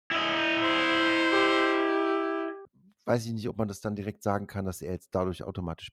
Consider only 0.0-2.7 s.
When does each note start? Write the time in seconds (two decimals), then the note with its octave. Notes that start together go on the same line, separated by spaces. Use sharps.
0.11 E4 D#5
0.64 C5
1.32 G4